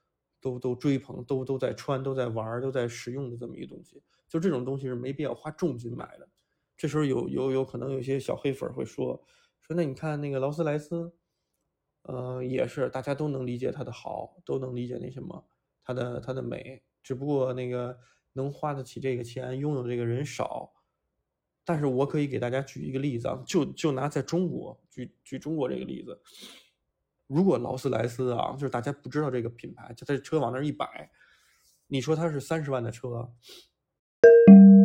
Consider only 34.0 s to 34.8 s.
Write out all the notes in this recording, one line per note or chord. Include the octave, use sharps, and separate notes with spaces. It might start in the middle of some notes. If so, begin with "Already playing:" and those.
A#4
G3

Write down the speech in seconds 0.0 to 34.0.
都都追捧、都都在穿、都在玩、都在使用的这么一个东西，就这种东西是没必要花重金买的。这时候有有有可能有些小黑粉会说说，那你看那个劳斯莱斯，呃，也是大家都能理解它的好，都能理解那什么它的它的美，只不过那个能花得起这个钱、拥有这个人少。但是我可以给大家举一个例子啊，就就拿在中国举举中国这个例子，如果劳斯莱斯啊，就是大家不知道这个品牌，就在车往那一摆，你说它是三十万的车，